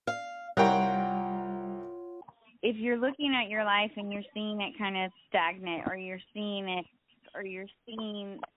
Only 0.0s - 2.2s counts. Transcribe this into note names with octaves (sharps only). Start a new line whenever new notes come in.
F5
C2 G3 F4 A#4 C#5 F#5 G5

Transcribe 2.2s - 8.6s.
if you're looking at your life and you're seeing it kind of stagnant or you're seeing it, or you're seeing